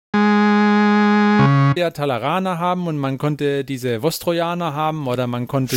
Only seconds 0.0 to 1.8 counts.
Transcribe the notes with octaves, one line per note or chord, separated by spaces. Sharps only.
G#3
C#3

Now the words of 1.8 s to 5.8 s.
ja Talaraner haben und man konnte diese Vostrojaner haben oder man konnte